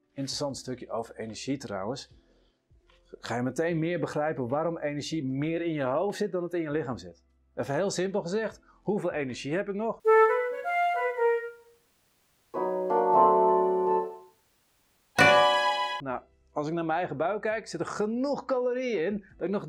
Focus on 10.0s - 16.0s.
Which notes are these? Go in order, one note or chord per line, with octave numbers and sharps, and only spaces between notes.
A4
B4
C#5
F5
B4
A#4
F#3 D#4 B4 C#5
A#3 D4 F#4
F#3 A3 C4 D5
D5
A4 E6
F#4 D5 G#5 B5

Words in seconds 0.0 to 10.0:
Interessant stukje over energie trouwens. Ga je meteen meer begrijpen waarom energie meer in je hoofd zit dan het in je lichaam zit. Even heel simpel gezegd, hoeveel energie heb ik nog?